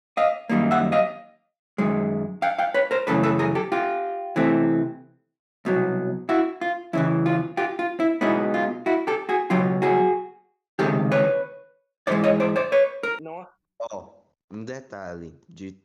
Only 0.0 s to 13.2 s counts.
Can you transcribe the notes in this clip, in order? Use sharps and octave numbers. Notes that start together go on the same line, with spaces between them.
D#5 F5
F#2 D#3 G3 A#3
E5 F#5
D#5 F5
F#2 D#3 G#3
F5 G5
F5 G5
B4 C#5
A#4 C5
F#2 C#3 E3 A3 A4 B4
A4 B4
G#4 A#4
G4 A4
F4 G4
C3 E3 A3 C4
C2 B2 F#3
E4 F#4
F4
E2 C#3 E3 E4
F4
F4 G4
F4
E4
B2 G#3 B3 D#4 E4
F4
E4 F#4
G4 A4
F#4 G#4
C#2 B2 F#3 F4 G4
F#4 G#4
C#2 C3 D#3 G#3 G4 A4
B4 C#5
G#2 E3 G#3 C5 D5
C#5 D#5
C5 D5
C5 D5
B4 C#5
A#4